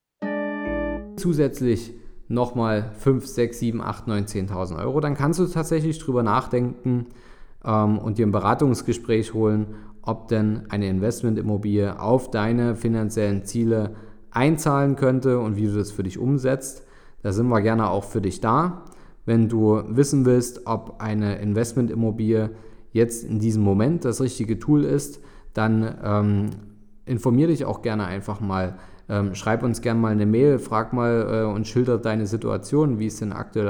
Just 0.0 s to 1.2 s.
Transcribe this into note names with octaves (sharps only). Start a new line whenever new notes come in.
G#3 D4 D5
A1 E4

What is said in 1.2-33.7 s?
zusätzlich nochmal 5, 6, 7, 8, 9, 10.000 Euro, dann kannst du tatsächlich drüber nachdenken ähm, und dir ein Beratungsgespräch holen, ob denn eine Investmentimmobilie auf deine finanziellen Ziele einzahlen könnte und wie du das für dich umsetzt. Da sind wir gerne auch für dich da. Wenn du wissen willst, ob eine Investmentimmobilie jetzt in diesem Moment das richtige Tool ist, dann ähm, informiere dich auch gerne einfach mal ähm, schreib uns gerne mal eine Mail, frag mal äh, und schilder deine Situation, wie es denn aktuell